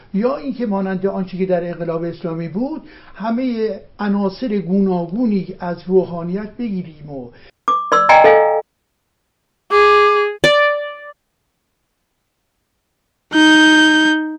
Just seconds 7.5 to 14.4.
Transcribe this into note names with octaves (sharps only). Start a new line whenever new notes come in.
D6
D5 C6 E6
D5 D#5 G5 G#5 A#5 C6
A4 D#5 F5 G#5
G#4 D6
D5
D#4 G6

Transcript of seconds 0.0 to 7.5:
یا اینکه مانند آنچه که در انقلاب اسلامی بود همه عناصر گوناگونی از روحانیت بگیریم و